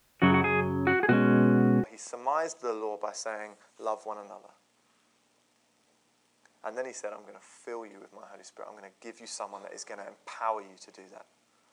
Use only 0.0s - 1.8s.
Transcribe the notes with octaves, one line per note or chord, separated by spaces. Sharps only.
F#2 C#3 F#3 F#4
F#4
G#4
F#4
G#4
B2 G#3 C#4 F#4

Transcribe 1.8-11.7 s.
He surmised the law by saying, Love one another. And then he said, I'm going to fill you with my Holy Spirit. I'm going to give you someone that is going to empower you to do that.